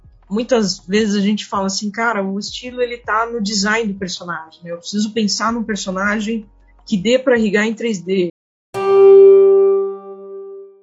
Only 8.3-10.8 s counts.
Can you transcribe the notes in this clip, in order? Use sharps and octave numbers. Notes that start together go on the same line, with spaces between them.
G3 G4